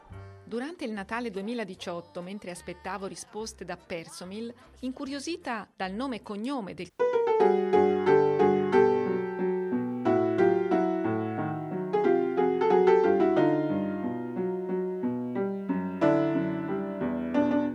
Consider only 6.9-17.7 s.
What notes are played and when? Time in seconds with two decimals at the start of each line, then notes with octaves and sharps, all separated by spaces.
6.99 B4
7.13 A#4
7.27 A4
7.40 G3 F#4 G#4
7.73 G2 F#4 G#4
8.06 D3 G4 A4
8.39 G2 F#4 G#4
8.72 B2 G4 A4
9.06 F#3
9.39 F#3
9.72 B2
10.05 A2 E4 F#4
10.38 F#3 F4 G4
10.71 F#3 E4 F#4
11.04 A2
11.38 D#3
11.71 F#3
11.93 G#4
12.04 C3 F4 G4
12.37 F2 F#4 G#4
12.61 A4
12.70 F#3 F#4 G#4
12.87 G4 A4
13.03 G2 F4 G4
13.20 E4 F#4
13.36 D3 D#4 F4
13.69 G2
14.03 B2
14.36 F#3
14.69 F#3
15.03 B2
15.35 G3
15.69 F#2
16.01 D3 D4 E4
16.35 F#2
16.68 G3
17.01 E2
17.34 B2 D4
17.51 D4